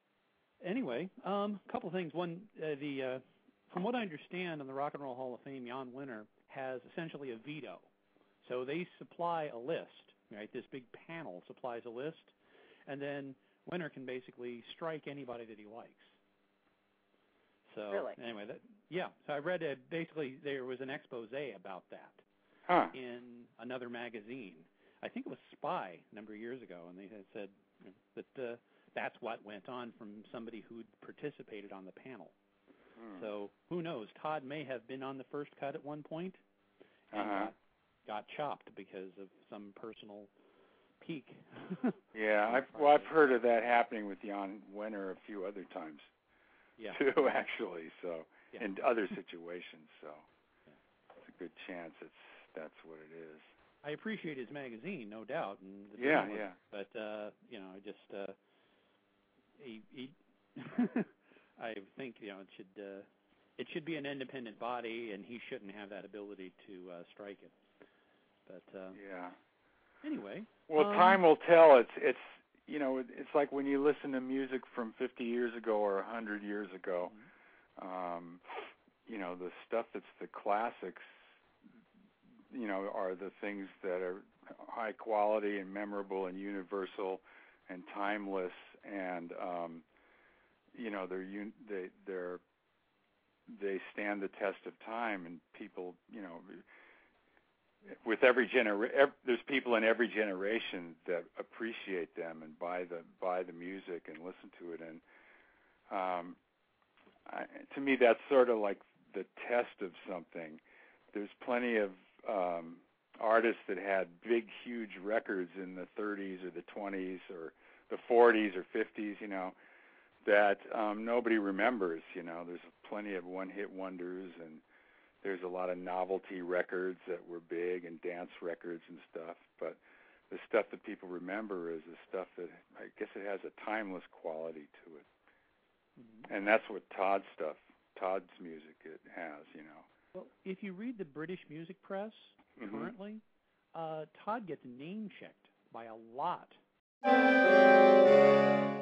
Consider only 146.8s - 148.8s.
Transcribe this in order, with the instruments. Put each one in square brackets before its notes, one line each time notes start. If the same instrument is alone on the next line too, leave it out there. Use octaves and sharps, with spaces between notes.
[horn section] A3 B3 C4 [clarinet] D5 [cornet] G5
[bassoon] F#3 [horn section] G#3 C4 G4
[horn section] C#3 G#3 [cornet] F#4